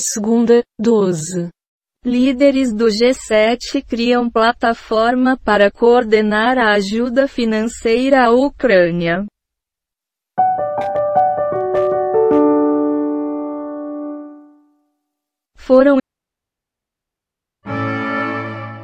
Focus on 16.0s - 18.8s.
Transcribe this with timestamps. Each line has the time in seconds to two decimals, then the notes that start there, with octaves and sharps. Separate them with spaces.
17.67 A2 C#4 A4 D5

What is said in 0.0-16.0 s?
segunda, 12. Líderes do G7 criam plataforma para coordenar a ajuda financeira à Ucrânia. Foram